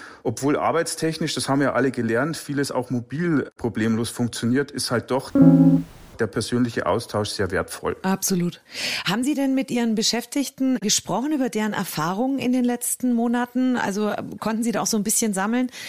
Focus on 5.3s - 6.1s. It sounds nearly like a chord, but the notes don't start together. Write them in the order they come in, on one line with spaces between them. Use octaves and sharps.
C#4 C4 E3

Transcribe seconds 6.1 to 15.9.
der persönliche Austausch sehr wertvoll. Absolut. Haben Sie denn mit Ihren Beschäftigten gesprochen über deren Erfahrungen in den letzten Monaten? Also konnten Sie da auch so ein bisschen sammeln,